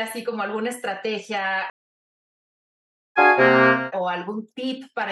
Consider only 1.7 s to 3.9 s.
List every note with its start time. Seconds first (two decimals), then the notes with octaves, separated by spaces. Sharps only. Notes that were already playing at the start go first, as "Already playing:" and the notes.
3.17 D4 F#4 G#4 F5 G#5
3.38 C3 A#3